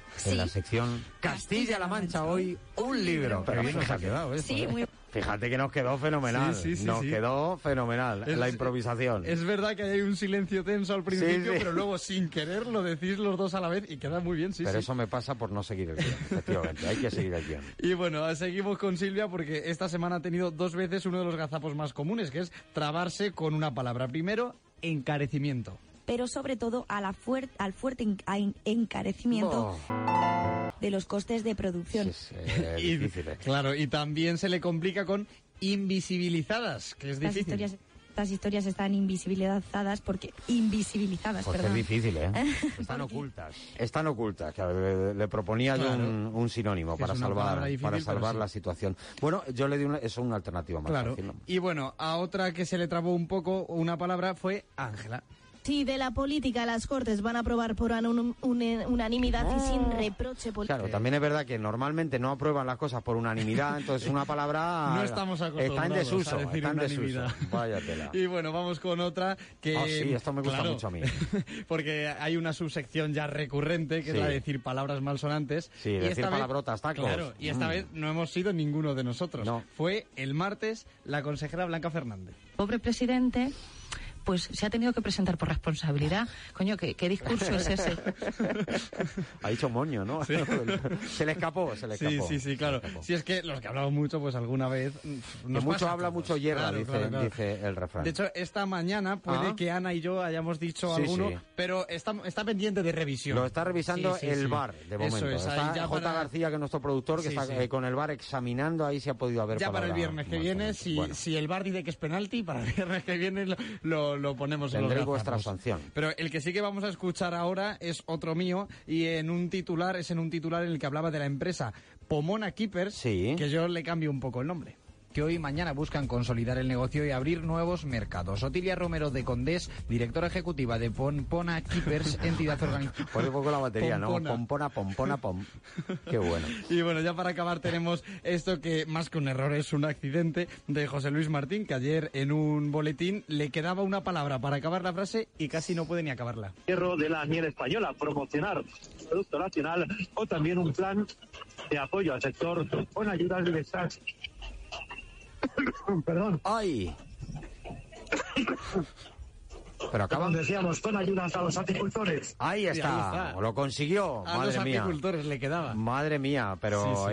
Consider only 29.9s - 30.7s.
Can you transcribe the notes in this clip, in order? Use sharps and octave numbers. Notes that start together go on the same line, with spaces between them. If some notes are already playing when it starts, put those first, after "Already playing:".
Already playing: A2 B3 B5
F3 A5
B5
F5 A5
A2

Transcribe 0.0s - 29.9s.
Sí. En la sección Castilla-La Mancha hoy, un libro. Pero bien nos ha fíjate, quedado esto, Sí, ¿eh? muy fíjate que nos quedó fenomenal. Sí, sí, sí, nos sí. quedó fenomenal Es- la improvisación. Es verdad que hay un silencio tenso al principio, sí. pero luego sin querer lo decís los dos a la vez y queda muy bien, sí, Pero sí. eso me pasa por no seguir el guion, efectivamente. Hay que seguir el guion. Y bueno, seguimos con Silvia porque esta semana ha tenido dos veces uno de los gazapos más comunes, que es trabarse con una palabra. Primero, encarecimiento. Pero sobre todo a la fuer- al fuerte encarecimiento Oh.